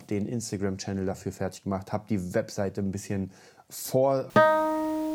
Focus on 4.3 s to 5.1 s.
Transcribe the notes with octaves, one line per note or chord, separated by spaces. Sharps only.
D#4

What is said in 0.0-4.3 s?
den Instagram-Channel dafür fertig gemacht, habe die Webseite ein bisschen vor,